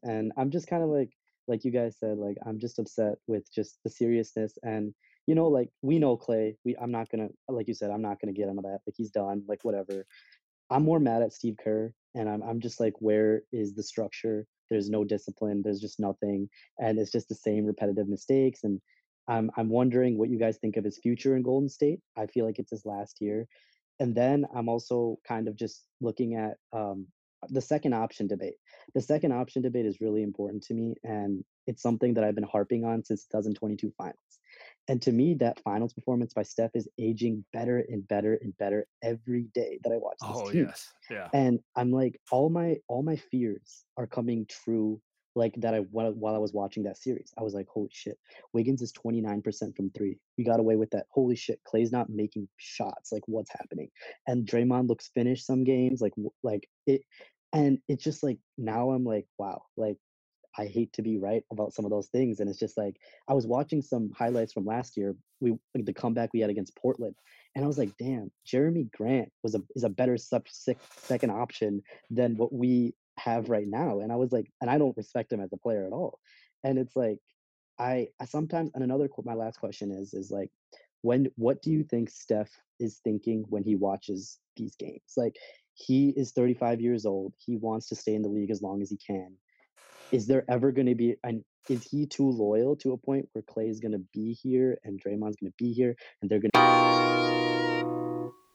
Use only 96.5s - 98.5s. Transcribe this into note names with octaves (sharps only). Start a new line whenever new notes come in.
B2 D#4 F4 G4 A#4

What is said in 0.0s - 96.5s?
And I'm just kind of like like you guys said, like I'm just upset with just the seriousness and you know like we know Klay. We I'm not gonna like you said I'm not gonna get into that. Like he's done. Like whatever. I'm more mad at Steve Kerr, and I'm I'm just like, where is the structure? There's no discipline. There's just nothing, and it's just the same repetitive mistakes. And I'm I'm wondering what you guys think of his future in Golden State. I feel like it's his last year. And then I'm also kind of just looking at um, the second option debate. The second option debate is really important to me, and it's something that I've been harping on since 2022 finals. And to me, that finals performance by Steph is aging better and better and better every day that I watch this Oh team. yes, yeah. And I'm like, all my all my fears are coming true. Like that, I while, while I was watching that series, I was like, holy shit, Wiggins is 29% from three. We got away with that. Holy shit, Klay's not making shots. Like, what's happening? And Draymond looks finished some games. Like, like it, and it's just like now I'm like, wow, like I hate to be right about some of those things. And it's just like I was watching some highlights from last year. We the comeback we had against Portland, and I was like, damn, Jerami Grant was a is a better sub six, second option than what we have right now. And I was like, and I don't respect him as a player at all. And it's like I I sometimes and another my last question is is like when what do you think Steph is thinking when he watches these games? Like he is 35 years old. He wants to stay in the league as long as he can. Is there ever going to be and is he too loyal to a point where Klay is going to be here and Draymond's going to be here and they're going